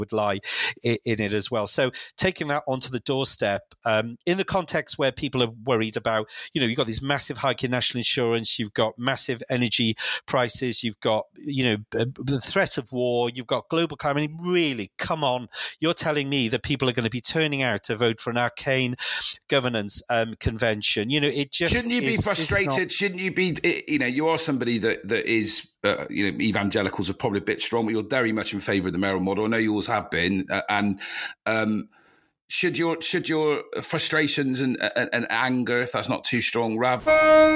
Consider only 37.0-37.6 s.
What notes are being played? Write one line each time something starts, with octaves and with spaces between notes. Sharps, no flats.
D#4